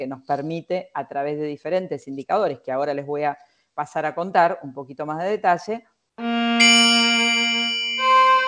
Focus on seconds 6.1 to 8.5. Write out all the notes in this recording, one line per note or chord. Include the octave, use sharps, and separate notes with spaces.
A#3
C7 D7 F#7
C5